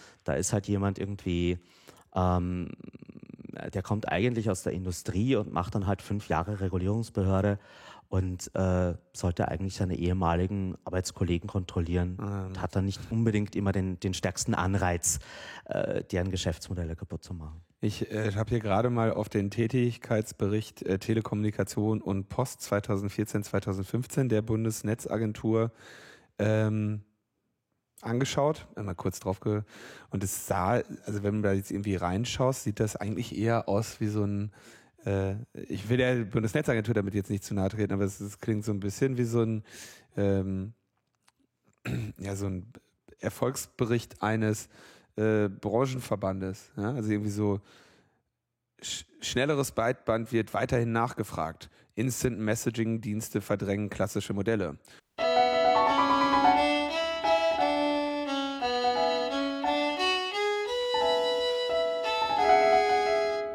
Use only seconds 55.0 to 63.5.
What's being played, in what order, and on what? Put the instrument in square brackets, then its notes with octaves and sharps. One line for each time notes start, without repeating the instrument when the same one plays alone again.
[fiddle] B3 [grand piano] E5
[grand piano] F#5
E5
F#5
A5 C#6
[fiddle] C#4 [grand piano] A5 C#6
[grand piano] B5 D6
B5 D6
B5 D6
G#5 B5
F#5 A5
[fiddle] D4
E4
[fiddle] E4 [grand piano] E5 G#5
[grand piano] G#5
[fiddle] D4 [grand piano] F#5
[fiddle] C#4
[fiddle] B3 [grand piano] F#5
[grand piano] F#5
E5 G#5
[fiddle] C#4
[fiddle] D4 [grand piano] F#5 A5
[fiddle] F#4
G#4
B4
[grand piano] A5
E5 G#5
E5
[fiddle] A4
[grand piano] A5
G#5
[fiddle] G#4 [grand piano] F#5
[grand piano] E5
F#5
E5
F#5
F#5
E5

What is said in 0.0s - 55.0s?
Da ist halt jemand irgendwie, ähm, der kommt eigentlich aus der Industrie und macht dann halt fünf Jahre Regulierungsbehörde und äh, sollte eigentlich seine ehemaligen Arbeitskollegen kontrollieren ähm. und hat dann nicht unbedingt immer den, den stärksten Anreiz, äh, deren Geschäftsmodelle kaputt zu machen. Ich äh, habe hier gerade mal auf den Tätigkeitsbericht äh, Telekommunikation und Post 2014-2015 der Bundesnetzagentur ähm, angeschaut, einmal kurz drauf ge und es sah, also wenn du da jetzt irgendwie reinschaust, sieht das eigentlich eher aus wie so ein ich will der Bundesnetzagentur damit jetzt nicht zu nahe treten, aber es, es klingt so ein bisschen wie so ein ähm, ja so ein Erfolgsbericht eines äh, Branchenverbandes, ja? also irgendwie so sch schnelleres Byteband wird weiterhin nachgefragt. Instant Messaging Dienste verdrängen klassische Modelle.